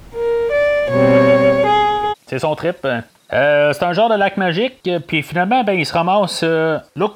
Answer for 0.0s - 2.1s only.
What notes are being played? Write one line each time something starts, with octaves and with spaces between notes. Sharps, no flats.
A#4
D5
B2 G3 C4 C#5
G#4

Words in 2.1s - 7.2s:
C'est son trip. Euh, c'est un genre de lac magique, puis finalement, ben, il se ramasse euh, l'autre